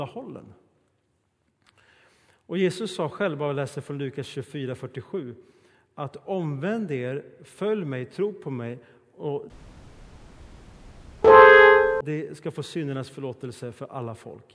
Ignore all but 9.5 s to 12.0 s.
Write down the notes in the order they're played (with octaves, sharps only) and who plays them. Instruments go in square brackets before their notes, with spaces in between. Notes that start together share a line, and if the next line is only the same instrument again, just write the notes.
[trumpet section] G#4 [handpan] A4 C5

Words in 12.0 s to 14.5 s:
det ska få syndernas förlåtelse för alla folk.